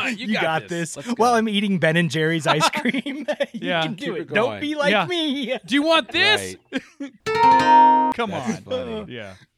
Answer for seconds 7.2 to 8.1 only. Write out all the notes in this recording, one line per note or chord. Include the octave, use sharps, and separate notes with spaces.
A4
A#4
C4
F4
D#4